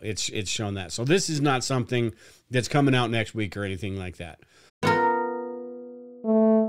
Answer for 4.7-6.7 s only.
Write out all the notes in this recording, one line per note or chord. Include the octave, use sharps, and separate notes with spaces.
B3 F4 A#4
A3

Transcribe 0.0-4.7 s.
It's it's shown that. So this is not something that's coming out next week or anything like that.